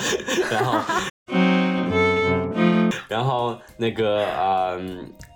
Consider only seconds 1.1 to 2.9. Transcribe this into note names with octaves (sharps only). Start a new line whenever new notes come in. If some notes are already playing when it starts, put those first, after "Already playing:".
F#3 C4 D#4
F#2 A4
F#2 C3
F3 A3 D#4